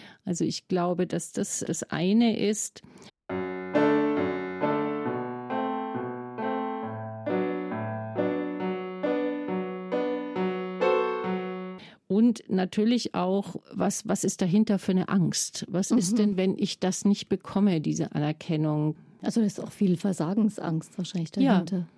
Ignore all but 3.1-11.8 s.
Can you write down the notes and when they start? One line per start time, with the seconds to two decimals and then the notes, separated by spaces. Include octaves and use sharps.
3.29 F#2
3.74 D3 A3 D4 A4
4.17 F#2
4.61 D3 A3 D4 A4
5.05 B2
5.50 A3 C4
5.94 B2
6.38 A3 C4
6.83 A2
7.26 F#3 B3 D4
7.71 A2
8.16 F#3 B3 D4
8.60 F#3
9.03 B3 D4
9.48 F#3
9.92 B3 D4
10.36 F#3
10.80 B3 F#4 A4 C5
11.24 F#3